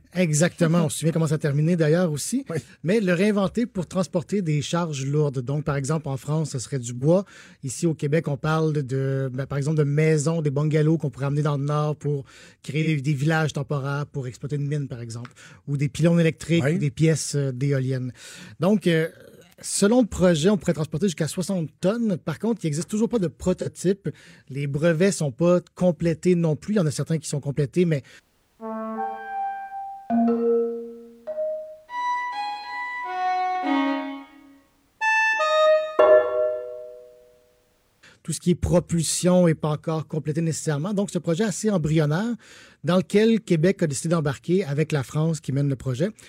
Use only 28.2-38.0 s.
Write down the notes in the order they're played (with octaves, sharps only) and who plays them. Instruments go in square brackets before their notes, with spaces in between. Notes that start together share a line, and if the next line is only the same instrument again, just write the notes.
[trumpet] A3
G5
[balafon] A#3
A#4
D#5
[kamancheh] B5
G#5
B5
F#4
C#4 D#4
[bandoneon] A5
D#5
[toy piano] G4 B4 D#5